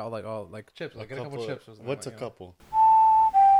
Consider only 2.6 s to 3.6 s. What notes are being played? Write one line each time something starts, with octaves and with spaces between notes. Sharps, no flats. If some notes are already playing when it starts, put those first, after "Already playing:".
A5
G5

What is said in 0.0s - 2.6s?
oh, like oh, like chips, like get a couple chips. what's like, a you know. couple